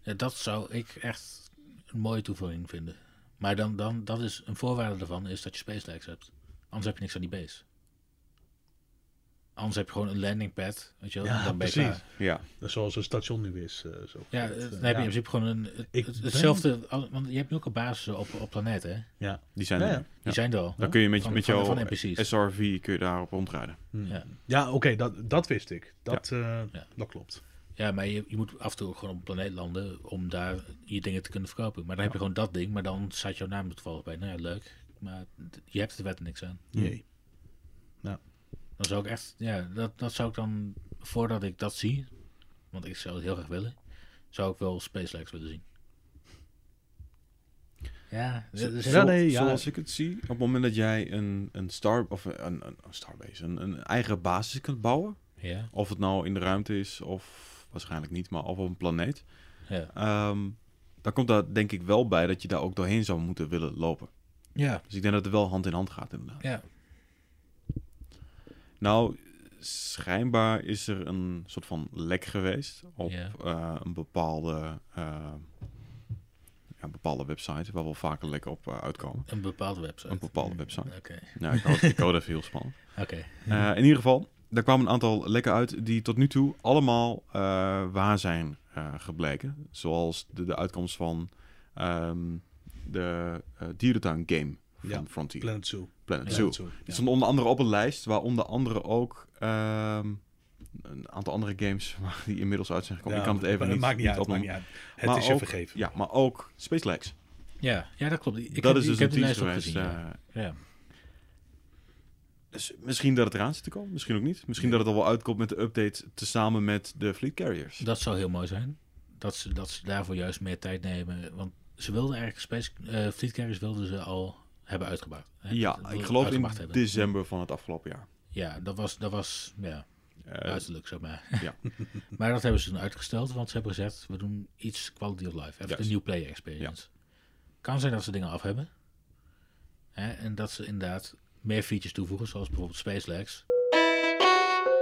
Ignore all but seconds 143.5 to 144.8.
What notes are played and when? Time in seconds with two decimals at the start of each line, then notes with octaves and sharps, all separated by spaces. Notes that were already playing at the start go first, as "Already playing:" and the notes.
Already playing: B4
143.73 E4 D#5
144.20 F#4 G4
144.66 C5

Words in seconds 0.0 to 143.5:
Ja, dat zou ik echt een mooie toevoeging vinden. Maar dan, dan, dat is een voorwaarde daarvan, is dat je space hebt. Anders heb je niks aan die base. Anders heb je gewoon een landing pad, weet je wel, Ja, dan ben je precies. klaar. ja, Dat is Zoals een station nu is. eh, zo. Ja, het- eh, dan heb je in ja. principe gewoon een, het- Ik het- ben- hetzelfde, want je hebt nu ook al basis op, op planeten, hè? Ja. die zijn Ja, er. Die Ja. zijn er al. Dan kun je met, Van- met jouw van. SRV kun je daarop rondrijden. Hmm. Ja. Ja, oké, dat, dat wist ik. Dat, eh, Ja. dat klopt. Ja, maar je, je moet af en toe gewoon op een planeet landen om daar je dingen te kunnen verkopen. Maar dan heb je gewoon dat ding, maar dan staat jouw naam er toevallig bij. Nou ja, leuk. Maar je hebt er verder niks aan. Jee. Dan zou ik echt, ja, dat, dat zou ik dan, voordat ik dat zie, want ik zou het heel graag willen, zou ik wel Space Legs willen zien. Ja, er zijn- Ja, nee, ja. Zoals ik het zie, op het moment dat jij een, een star of een, een, een starbase, een, een eigen basis kunt bouwen, ja, of het nou in de ruimte is of waarschijnlijk niet, maar of op een planeet, ja. ehm, dan komt daar denk ik wel bij dat je daar ook doorheen zou moeten willen lopen. Ja, Dus ik denk dat het wel hand in hand gaat inderdaad. ja. Nou, schijnbaar is er een soort van lek geweest op eh, een bepaalde, eh, ja, bepaalde website, waar wel vaker lekker op eh, uitkomen. Een bepaalde website. Een bepaalde website. Oké. Ja, ik hou, ik hou dat heel spannend. Oké. Eh, in ieder geval, daar kwamen een aantal lekken uit die tot nu toe allemaal eh, waar zijn eh, gebleken. Zoals de, de uitkomst van ehm, de dierentuin game van Ja, Frontier. Planet Zoo. Planet Ja. Zoo. Zoo. Die Ja. stond onder andere op een lijst waar onder andere ook ehm, een aantal andere games die inmiddels uit zijn gekomen. Ja, ik kan het even maar niet, maakt niet uit, maakt opnoemen. niet uit. Het Maar is je ook- vergeven. Ja, maar ook Space Legs. Ja, ja, dat klopt. Ik dat heb, is ik dus heb een die lijst teaser ook geweest. gezien. ja. eh, ja. dus misschien dat het eraan zit te komen, misschien ook niet. Misschien dat het al wel uitkomt met de update tezamen met de Fleet Carriers. Dat zou heel mooi zijn. Dat ze, dat ze daarvoor juist meer tijd nemen. Want ze wilden eigenlijk Space uh, Fleet Carriers wilden ze al hebben uitgebracht. hè? ja, Dat- ik dat geloof in hebben. december van het afgelopen jaar. Ja, dat was, dat was ja, Eh, uiterlijk, zeg maar. ja. maar dat hebben ze toen uitgesteld, want ze hebben gezegd, we doen iets quality of life. Even een nieuw player experience. Kan zijn dat ze dingen af hebben. Hè, en dat ze inderdaad meer features toevoegen, zoals bijvoorbeeld Space Legs.